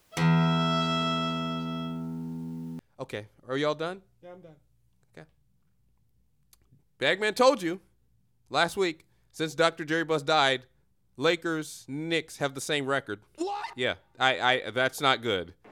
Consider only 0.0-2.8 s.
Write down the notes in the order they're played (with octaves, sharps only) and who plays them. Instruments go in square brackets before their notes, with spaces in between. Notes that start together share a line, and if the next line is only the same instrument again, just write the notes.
[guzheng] E2 [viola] E5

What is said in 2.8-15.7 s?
Okay. Are y'all done? Yeah, I'm done. Okay. Bagman told you last week, since Dr. Jerry Buss died, Lakers, Knicks have the same record. What? Yeah, I, I that's not good.